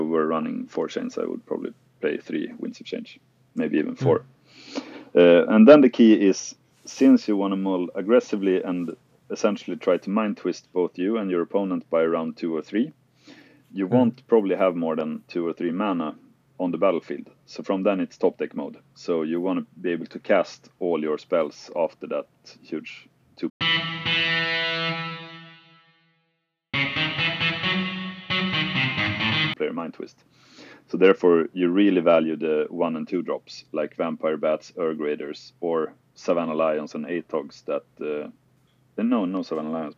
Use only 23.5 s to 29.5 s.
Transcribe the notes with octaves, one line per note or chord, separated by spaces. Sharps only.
E3
E3
C#3
D#3
E3
E3
F#3
F#3
D#3
C3
G#2
A2
D#3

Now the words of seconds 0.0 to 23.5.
were running four chains, I would probably play three winds of change, maybe even four. Uh, and then the key is since you want to mull aggressively and essentially try to mind twist both you and your opponent by round two or three, you won't probably have more than two or three mana on the battlefield. So from then it's top deck mode. So you want to be able to cast all your spells after that huge two